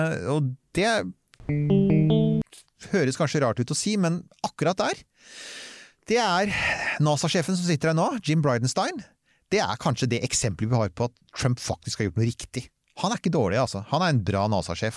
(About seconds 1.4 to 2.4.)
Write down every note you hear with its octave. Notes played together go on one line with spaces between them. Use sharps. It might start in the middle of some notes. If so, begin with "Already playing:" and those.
D3
G3
D#3
A3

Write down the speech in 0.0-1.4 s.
Og det